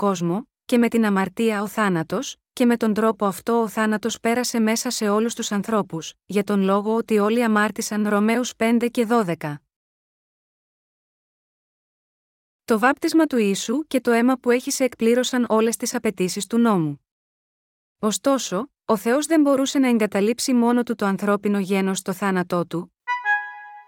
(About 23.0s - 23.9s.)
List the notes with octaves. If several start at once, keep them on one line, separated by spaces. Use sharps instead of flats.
B5
G#5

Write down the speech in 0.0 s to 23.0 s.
κόσμο, και με την αμαρτία ο θάνατος, και με τον τρόπο αυτό ο θάνατος πέρασε μέσα σε όλους τους ανθρώπους, για τον λόγο ότι όλοι αμάρτησαν Ρωμαίους 5 και 12. Το βάπτισμα του Ιησού και το αίμα που έχεις σε εκπλήρωσαν όλες τις απαιτήσεις του νόμου. Ωστόσο, ο Θεός δεν μπορούσε να εγκαταλείψει μόνο του το ανθρώπινο γένος στο θάνατό του,